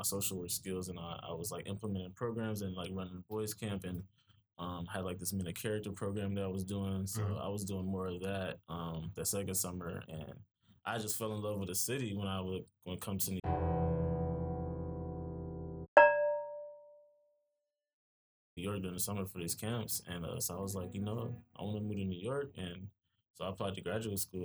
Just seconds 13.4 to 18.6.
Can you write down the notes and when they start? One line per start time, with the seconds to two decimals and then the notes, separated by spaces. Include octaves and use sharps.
13.44 F1 E2
15.97 D5 A#5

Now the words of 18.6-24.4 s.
York during the summer for these camps, and uh, so I was like, you know, I want to move to New York, and so I applied to graduate school.